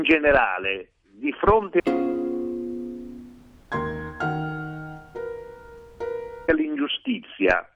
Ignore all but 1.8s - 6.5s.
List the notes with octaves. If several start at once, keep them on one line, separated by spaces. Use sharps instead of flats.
B3 C#4 F4 G#4 C5
D#2 A#4 C6 G#6
D#3 F#5 F6
A#4 B4
A#4 B4